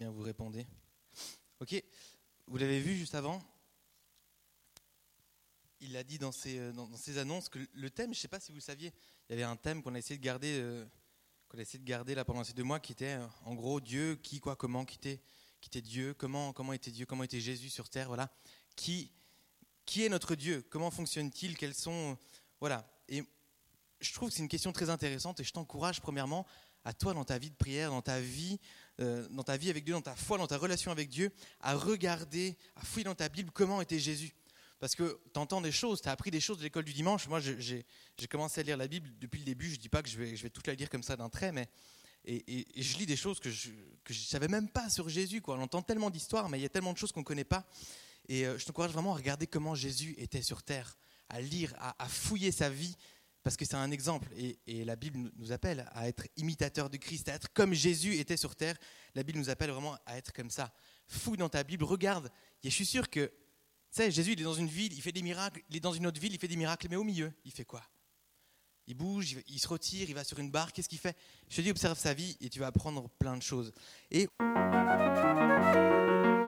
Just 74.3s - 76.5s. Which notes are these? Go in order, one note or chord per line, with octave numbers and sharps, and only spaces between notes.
A#3
F#2
A#3 F#5
F#5
F#2
D#5
C#4
D#5
D#3 E5
D#5
A#3
C#5
F#2 E5
E4 A#4
F#3
F#3
A#3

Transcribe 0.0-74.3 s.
bien, vous répondez. Ok, vous l'avez vu juste avant Il a dit dans ses, euh, dans, annonces que le thème, je ne sais pas si vous le saviez, il y avait un thème qu'on a essayé de garder, euh, qu'on a essayé de garder là pendant ces deux mois, qui était euh, en gros Dieu, qui, quoi, comment, qui était, qui était Dieu, comment, comment était Dieu, comment était Jésus sur terre, voilà. Qui, qui est notre Dieu? Comment fonctionne-t-il? Quels sont, voilà. Et je trouve que c'est une question très intéressante et je t'encourage premièrement à toi dans ta vie de prière, dans ta vie, euh, dans ta vie avec Dieu, dans ta foi, dans ta relation avec Dieu, à regarder, à fouiller dans ta Bible comment était Jésus. Parce que tu entends des choses, tu as appris des choses de l'école du dimanche. Moi, j'ai commencé à lire la Bible depuis le début. Je ne dis pas que je vais, je toute la lire comme ça d'un trait, mais et, je lis des choses que je ne savais même pas sur Jésus. Quoi. On entend tellement d'histoires, mais il y a tellement de choses qu'on ne connaît pas. Et euh, je t'encourage vraiment à regarder comment Jésus était sur terre, à lire, à fouiller sa vie, parce que c'est un exemple. Et, la Bible nous appelle à être imitateurs de Christ, à être comme Jésus était sur terre. La Bible nous appelle vraiment à être comme ça. Fouille dans ta Bible, regarde. Et je suis sûr que, tu sais, Jésus, il est dans une ville, il fait des miracles. Il est dans une autre ville, il fait des miracles. Mais au milieu, il fait quoi? Il bouge, il se retire, il va sur une barre. Qu'est-ce qu'il fait? Je te dis, observe sa vie et tu vas apprendre plein de choses. Et